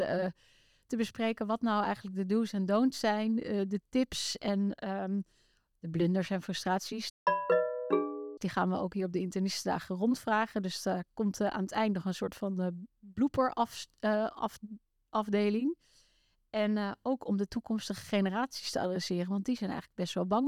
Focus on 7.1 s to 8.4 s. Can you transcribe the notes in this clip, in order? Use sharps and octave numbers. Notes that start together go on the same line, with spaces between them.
D5 B5
B4 D#5
D4 G#4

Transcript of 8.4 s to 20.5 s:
Die gaan we ook hier op de internistendagen rondvragen. Dus daar komt aan het eind nog een soort van blooper af, af, afdeling. En ook om de toekomstige generaties te adresseren, want die zijn eigenlijk best wel bang